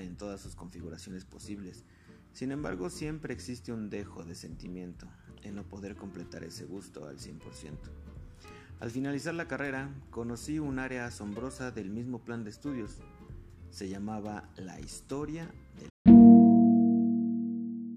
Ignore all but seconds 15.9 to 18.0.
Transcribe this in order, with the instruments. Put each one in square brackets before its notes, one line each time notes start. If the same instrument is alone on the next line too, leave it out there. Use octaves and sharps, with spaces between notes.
[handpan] G3 A#3 E4